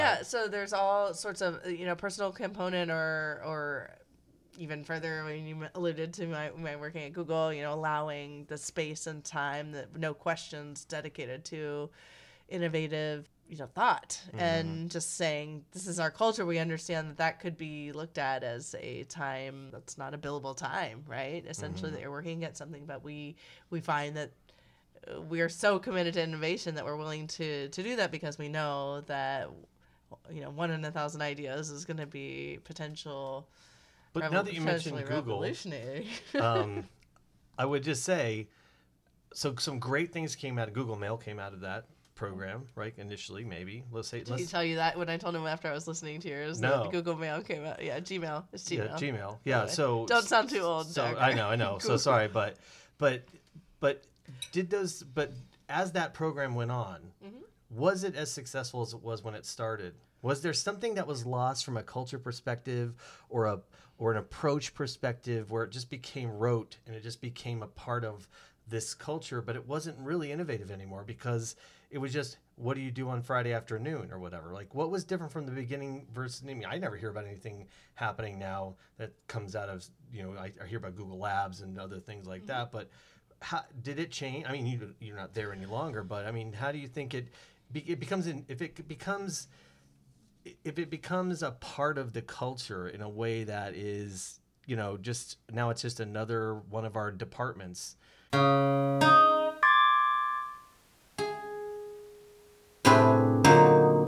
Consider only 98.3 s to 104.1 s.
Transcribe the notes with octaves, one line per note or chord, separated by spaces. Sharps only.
C#3
D#4
C6 D6 G#6 A6
G#4
A2 C3 C4 D4 G#4 B4
A#2 D3 F#3 A#3 D#4